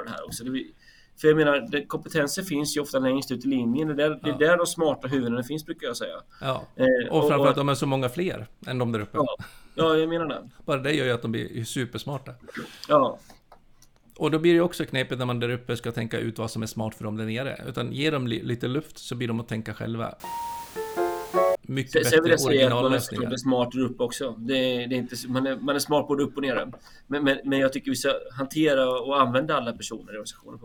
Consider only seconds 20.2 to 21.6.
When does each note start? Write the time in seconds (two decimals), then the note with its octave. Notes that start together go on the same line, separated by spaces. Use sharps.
20.24 A#5
20.76 A4
20.97 F4 G#4 A4 C5
21.34 F#4 A4 C#5 E5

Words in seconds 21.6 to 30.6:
Mycket Sen, bättre originallösningar. Man är smart där uppe också. Det är, det är inte, man, är, man är smart både upp och ner. Men, men, men jag tycker vi ska hantera och använda alla personer i organisationen på